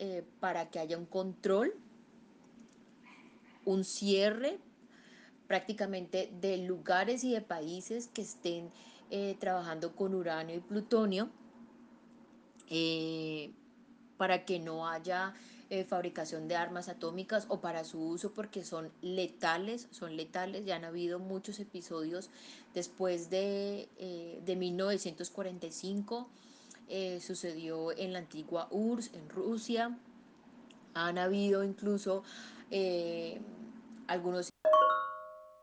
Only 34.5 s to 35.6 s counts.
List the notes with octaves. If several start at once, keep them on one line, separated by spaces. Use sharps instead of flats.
D#5
C#6
C5
E6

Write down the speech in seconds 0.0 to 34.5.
eh, para que haya un control, un cierre prácticamente de lugares y de países que estén eh, trabajando con uranio y plutonio eh, para que no haya fabricación de armas atómicas o para su uso porque son letales, son letales, ya han habido muchos episodios después de, de 1945, eh, sucedió en la antigua URSS, en Rusia, han habido incluso algunos